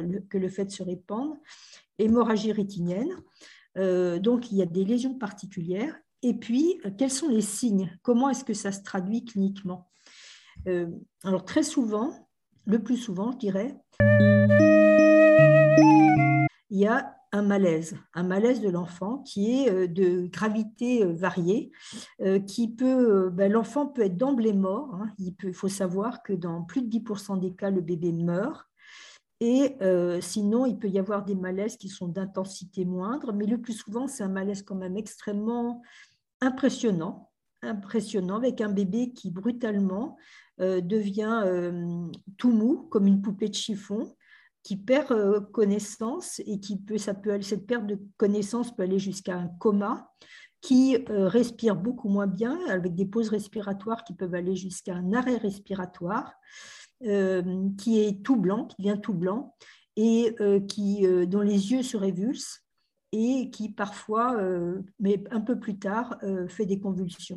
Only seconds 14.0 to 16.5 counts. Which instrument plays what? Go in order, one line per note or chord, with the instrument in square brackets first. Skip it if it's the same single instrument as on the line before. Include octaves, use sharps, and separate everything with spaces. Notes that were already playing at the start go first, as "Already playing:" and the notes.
Already playing: [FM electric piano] A2 G#3 [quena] D5
[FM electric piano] G#3
[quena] D5
[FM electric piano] D#4 [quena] D#5
[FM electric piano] D#4
D3
[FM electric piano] D#4 [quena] A5
[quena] G#5
G5
F#5
[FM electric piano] C#3 [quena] F5